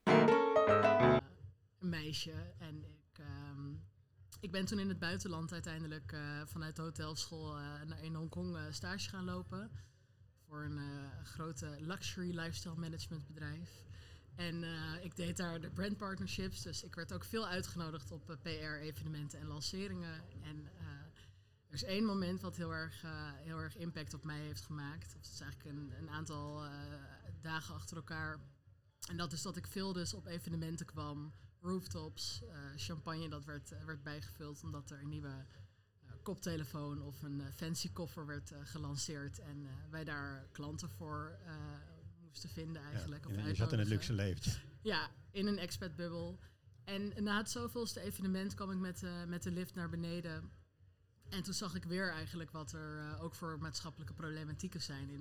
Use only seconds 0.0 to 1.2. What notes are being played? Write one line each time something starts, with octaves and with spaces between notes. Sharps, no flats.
G#2 B2 D#3 F#3 A3 A#3
C#4 A4 A#4
D#5
G#2 D#5 E6
B3 E5
D2 B2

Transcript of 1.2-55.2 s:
een meisje. En ik, ik ben toen in het buitenland uiteindelijk vanuit de hotelschool naar in Hongkong stage gaan lopen. Voor een grote luxury lifestyle management bedrijf. En ik deed daar de brand partnerships. Dus ik werd ook veel uitgenodigd op PR-evenementen en lanceringen. En er is één moment wat heel erg, uh, heel erg impact op mij heeft gemaakt. Het is eigenlijk een, een aantal uh, dagen achter elkaar. En dat is dat ik veel dus op evenementen kwam. Rooftops, uh, champagne dat werd, werd bijgevuld omdat er een nieuwe koptelefoon of een fancy koffer werd gelanceerd. En wij daar klanten voor moesten vinden eigenlijk. Ja, je zat in het luxe leventje. Ja, in een expat-bubbel. En na het zoveelste evenement kwam ik met, met de lift naar beneden. En toen zag ik weer eigenlijk wat er uh, ook voor maatschappelijke problematieken zijn in